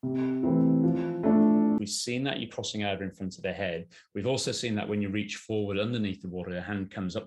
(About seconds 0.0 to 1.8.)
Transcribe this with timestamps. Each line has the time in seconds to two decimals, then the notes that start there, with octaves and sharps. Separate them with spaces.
0.03 C3
0.43 E3 A3 C4 E4
0.83 F3
1.23 A3 D4